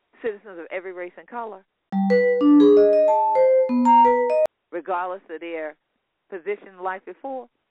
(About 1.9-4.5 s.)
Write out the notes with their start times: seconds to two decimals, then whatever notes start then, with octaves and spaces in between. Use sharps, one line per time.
1.92 G3
2.10 B4
2.41 D4
2.60 G#4
2.77 D#5
2.93 D#5
3.08 A5
3.35 C5
3.69 B3
3.85 A#5
4.05 B4
4.30 D#5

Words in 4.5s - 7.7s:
regardless of their position in life before,